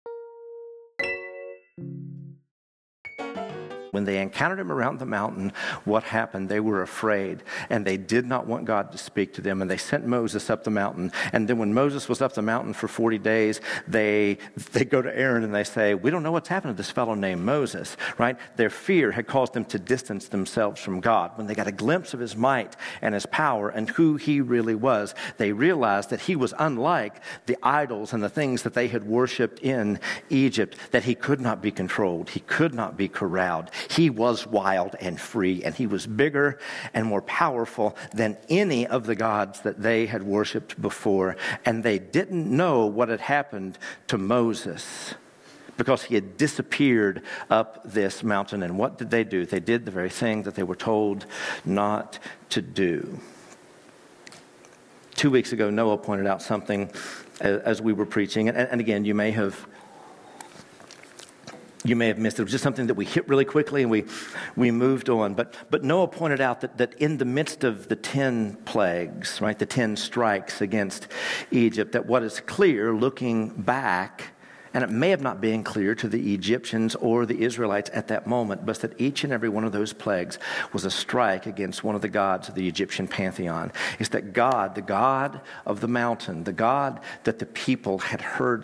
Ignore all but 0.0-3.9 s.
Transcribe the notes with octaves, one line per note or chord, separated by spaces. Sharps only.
A#4
F#4 A#4 C#5 B6 E7
C#3 F3
C#7
A#3 C#4 A#4 F#5
G3 A4 E5 F5
G#1 A#3 F#4
B3 G4